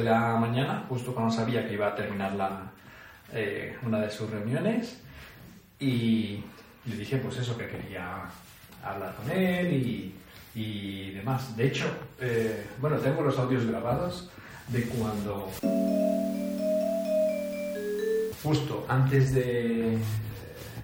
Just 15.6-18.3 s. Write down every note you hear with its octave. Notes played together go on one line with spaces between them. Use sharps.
G3 A#3 C#4 E5
D#5
E5
D5
D#5
E5
D#5
D5
D5
G#4
A4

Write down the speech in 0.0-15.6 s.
de la mañana, justo cuando sabía que iba a terminar la, una de sus reuniones, y le dije pues eso, que quería hablar con él y, y demás. De hecho, eh, bueno, tengo los audios grabados de cuando,